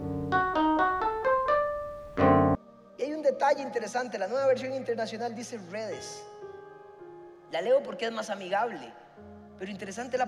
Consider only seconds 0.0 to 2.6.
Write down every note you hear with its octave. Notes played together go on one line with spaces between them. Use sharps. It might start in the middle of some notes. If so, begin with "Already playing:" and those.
Already playing: F#2 D3
F#4
D#4
F#4
A4
C5
D5
F#2 D3 A3 C4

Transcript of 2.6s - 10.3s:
Y hay un detalle interesante, la nueva versión internacional dice redes. La leo porque es más amigable, pero interesante la